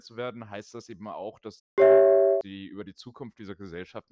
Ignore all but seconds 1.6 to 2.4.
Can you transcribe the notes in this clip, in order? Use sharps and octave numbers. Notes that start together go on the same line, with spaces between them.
G4 C#5 E5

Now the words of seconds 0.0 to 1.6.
zu werden, heißt das eben auch, dass